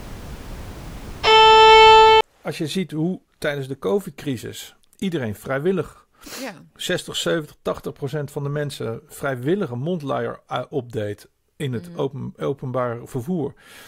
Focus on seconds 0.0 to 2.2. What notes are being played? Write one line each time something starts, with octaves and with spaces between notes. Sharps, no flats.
A4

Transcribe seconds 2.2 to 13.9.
als je ziet hoe tijdens de COVID-crisis iedereen vrijwillig, Ja, 60, 70, 80 procent van de mensen vrijwillige mondluier uh, opdeed in het Mhm. open, openbaar vervoer.